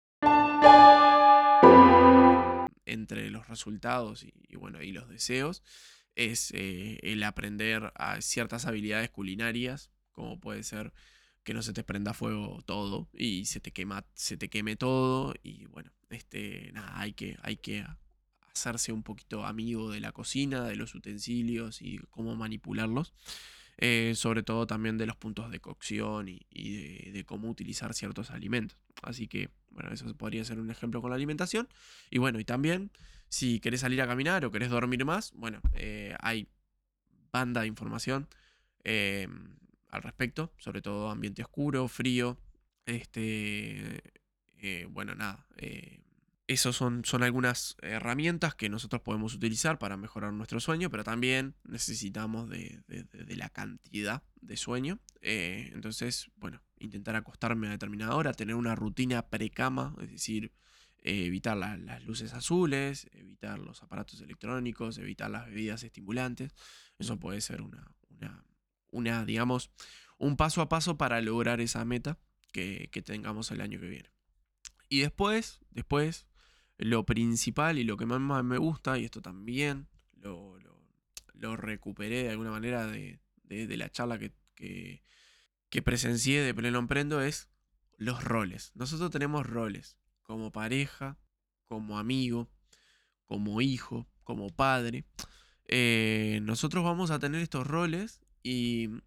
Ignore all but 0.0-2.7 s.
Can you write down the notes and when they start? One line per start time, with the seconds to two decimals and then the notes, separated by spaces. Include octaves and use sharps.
0.22 D4 A5
0.62 D4 D5 G#5
1.62 F2 F3 B3 G4 B5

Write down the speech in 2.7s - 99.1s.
entre los resultados y, bueno, y los deseos es el aprender a ciertas habilidades culinarias, como puede ser que no se te prenda fuego todo y se te quema, se te queme todo y bueno, este, nada, hay que, hay que hacerse un poquito amigo de la cocina, de los utensilios y cómo manipularlos. Eh, sobre todo también de los puntos de cocción y, de, cómo utilizar ciertos alimentos. Así que, bueno, eso podría ser un ejemplo con la alimentación. Y bueno, y también, si querés salir a caminar o querés dormir más, bueno, eh, hay banda de información eh, al respecto, sobre todo ambiente oscuro, frío, este, bueno, nada, esas son, son algunas herramientas que nosotros podemos utilizar para mejorar nuestro sueño, pero también necesitamos de, la cantidad de sueño. Eh, entonces, bueno, intentar acostarme a determinada hora, tener una rutina precama, es decir, eh, evitar las luces azules, evitar los aparatos electrónicos, evitar las bebidas estimulantes. Eso puede ser una, una, digamos, un paso a paso para lograr esa meta que, que tengamos el año que viene. Y después, después, lo principal y lo que más me gusta, y esto también lo, recuperé de alguna manera de, la charla que, que, presencié de Pleno Emprendo, es los roles. Nosotros tenemos roles como pareja, como amigo, como hijo, como padre. Eh, nosotros vamos a tener estos roles y